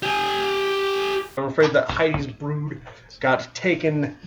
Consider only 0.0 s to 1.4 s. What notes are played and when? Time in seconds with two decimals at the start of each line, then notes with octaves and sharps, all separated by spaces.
0.03 G4 G#5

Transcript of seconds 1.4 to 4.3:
I'm afraid that Heidi's brood got taken